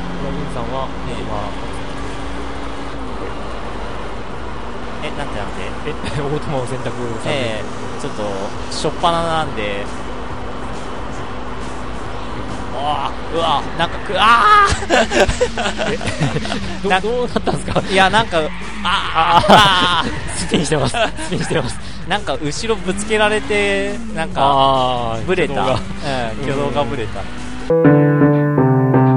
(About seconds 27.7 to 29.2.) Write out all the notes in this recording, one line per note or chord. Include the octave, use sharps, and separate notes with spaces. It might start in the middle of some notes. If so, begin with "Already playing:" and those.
Already playing: E3
D3
D3
C3
C3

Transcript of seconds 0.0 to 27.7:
ドラグーンさんは、ええ。えなんでなんでえオートマを選択されて、ええちょっとしょっぱななんで。うわうわなんかくあなどどうなったんですか？ーいやなんかあーあスピンしてます。スピンしてます。ーなんか後ろぶつけられてなんかあーブレた。挙動が。うん挙動がブレた。